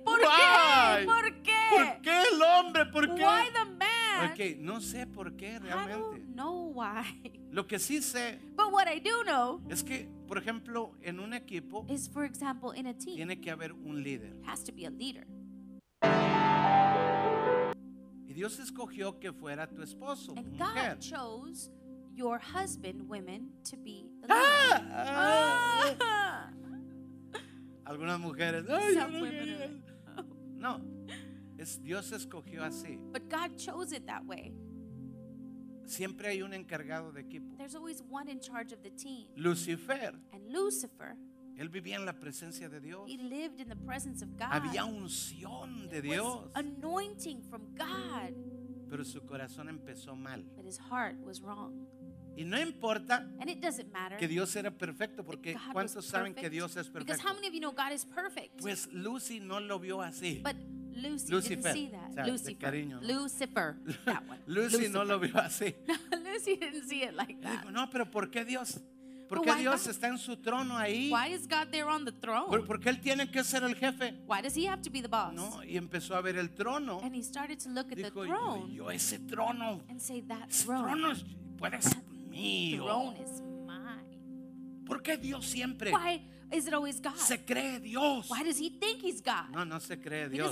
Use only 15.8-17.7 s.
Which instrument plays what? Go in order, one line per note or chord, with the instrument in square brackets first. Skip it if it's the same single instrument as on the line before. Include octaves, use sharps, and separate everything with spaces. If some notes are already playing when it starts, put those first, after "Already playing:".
[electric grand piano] E2 D3 G3 [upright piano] E5
[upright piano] A5
G5
B4
A4
B4